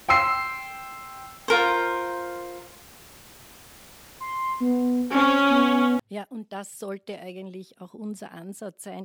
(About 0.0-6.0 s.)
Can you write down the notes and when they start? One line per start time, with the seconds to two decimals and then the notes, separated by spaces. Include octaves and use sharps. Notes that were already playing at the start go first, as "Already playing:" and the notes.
0.09 G5 C6 E6 C7
1.48 F4 A#4 C5
4.20 C6
4.61 B3
5.13 C4 C#4
5.50 B3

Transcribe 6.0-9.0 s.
Ja, und das sollte eigentlich auch unser Ansatz sein.